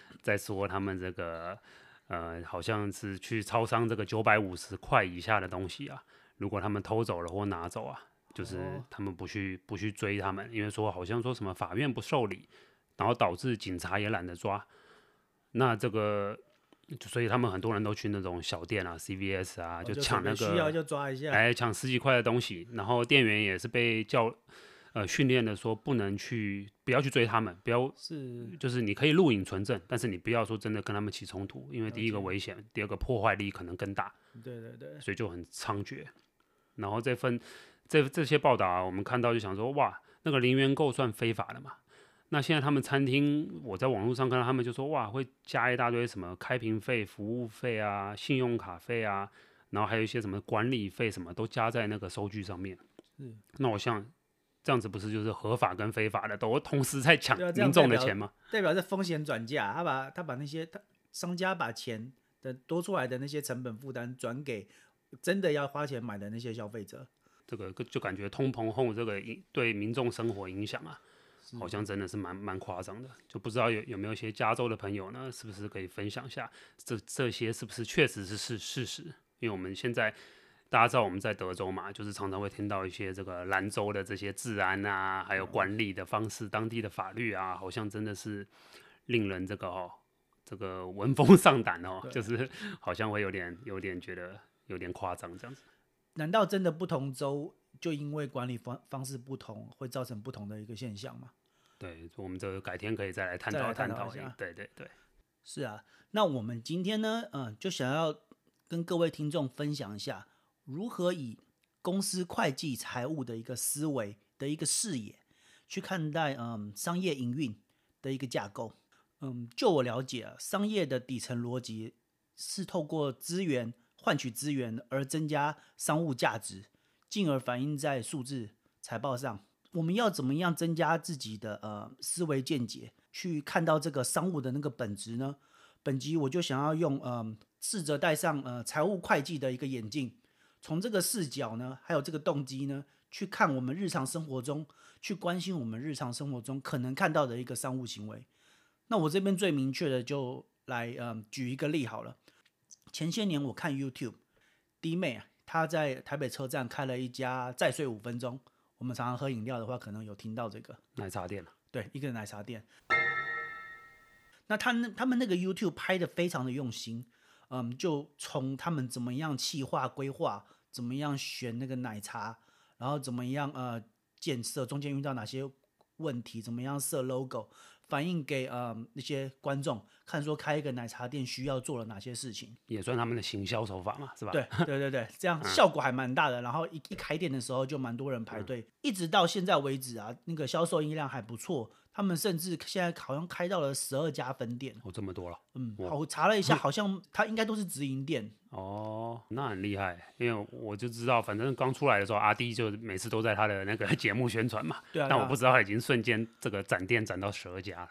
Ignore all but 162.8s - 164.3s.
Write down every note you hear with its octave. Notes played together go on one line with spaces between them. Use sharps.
E6 A6 A#6 C7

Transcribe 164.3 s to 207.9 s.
那他那他们那个 YouTube 拍的非常的用心，嗯，就从他们怎么样企划规划。怎么样选那个奶茶，然后怎么样呃建设，中间遇到哪些 问题，怎么样设 logo，反映给呃那些观众看，说开一个奶茶店需要做了哪些事情，也算他们的行销手法嘛，是吧？对对对对，这样效果还蛮大的。然后一一开店的时候就蛮多人排队，嗯，一直到现在为止啊，那个销售音量还不错。他们甚至现在好像开到了十二家分店，哦，这么多了。嗯，我查了一下，好像他应该都是直营店。哦，那很厉害，因为我就知道，反正刚出来的时候，阿弟就每次都在他的那个节目宣传嘛。对啊。但我不知道他已经瞬间这个展店展到十二家了。